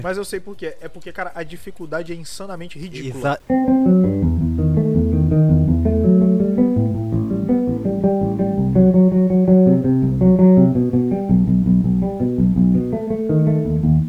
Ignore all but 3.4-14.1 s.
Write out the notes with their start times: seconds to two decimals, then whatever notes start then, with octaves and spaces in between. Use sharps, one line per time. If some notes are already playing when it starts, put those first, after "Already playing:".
3.50 C4
3.68 C4
3.86 F#3
4.04 G2
4.22 E2
4.41 E2
4.58 D#3
4.77 A3
4.95 E2
5.13 D#3
5.31 D#3
5.49 E2
5.68 E2
5.85 A3
6.04 F#3
6.21 A3
6.40 G3
6.58 B3
6.76 A2
6.94 A2
7.12 A1
7.31 G3
7.49 B3
7.67 A1
7.85 G3
8.04 G3
8.21 A1
8.39 G3
8.58 C2
8.75 F#3
8.94 F#3
9.12 F#3
9.30 F#3
9.48 F#3
9.66 C3
9.84 C3
10.02 C2
10.21 F#3
10.39 F#3
10.57 C3
10.75 B2
10.93 B2
11.11 G3
11.29 B1
11.47 B1
11.66 B1
11.84 B1
12.02 G3
12.20 B2
12.38 B1
12.56 B1
12.75 B2
12.93 A3
13.10 A3
13.29 D#3
13.47 A3
13.65 D#2
13.83 D#2